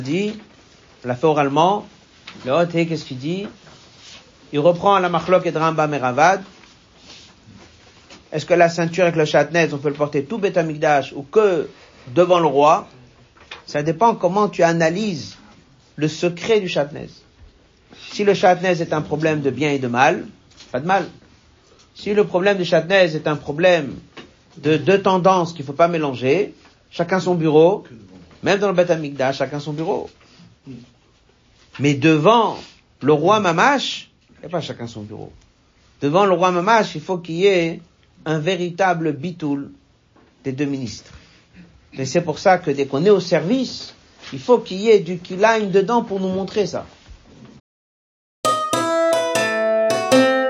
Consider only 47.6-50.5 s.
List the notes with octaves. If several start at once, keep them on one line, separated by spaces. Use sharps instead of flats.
D#5
E4
B4
A3
F#4
C4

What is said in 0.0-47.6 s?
dit? On l'a fait oralement. L'autre qu'est-ce qu'il dit? Il reprend la Machlok et Rambam et Ravad. Est-ce que la ceinture avec le chatnez, on peut le porter tout Betamikdash ou que devant le roi? Ça dépend comment tu analyses le secret du chatnez. Si le chatnez est un problème de bien et de mal, pas de mal. Si le problème du chatnez est un problème de deux tendances qu'il faut pas mélanger, chacun son bureau, même dans le Beth chacun son bureau. Mais devant le roi Mamash, il n'y a pas chacun son bureau. Devant le roi Mamash, il faut qu'il y ait un véritable bitoul des deux ministres. Et c'est pour ça que dès qu'on est au service, il faut qu'il y ait du kilaim dedans pour nous montrer ça.